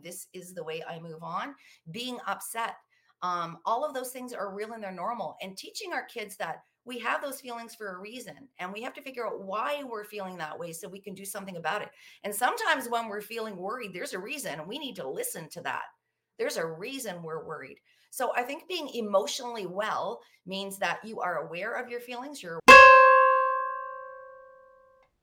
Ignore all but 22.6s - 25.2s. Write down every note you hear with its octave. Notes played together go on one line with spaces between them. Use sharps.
C5 C#5